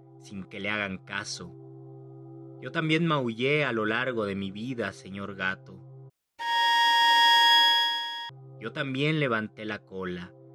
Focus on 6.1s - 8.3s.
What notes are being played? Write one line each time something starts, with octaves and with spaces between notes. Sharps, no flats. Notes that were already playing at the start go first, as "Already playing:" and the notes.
A#5 G#6